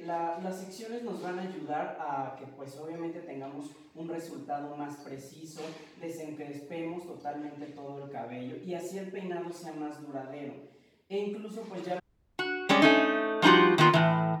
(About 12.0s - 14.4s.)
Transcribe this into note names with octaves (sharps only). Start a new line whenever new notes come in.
F#4
G3 G#3 C#4 D5
A3 C#4 D#4
F3 G3 D#4 F4 F#4
D#3 A#3 B3 F4
A2 E3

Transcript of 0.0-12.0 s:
las secciones nos van a ayudar a que pues obviamente tengamos un resultado más preciso, desencrespemos totalmente todo el cabello y así el peinado sea más duradero. E incluso pues ya